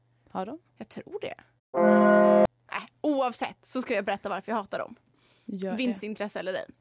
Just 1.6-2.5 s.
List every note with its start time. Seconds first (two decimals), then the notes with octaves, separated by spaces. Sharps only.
1.75 C3 F3 G#3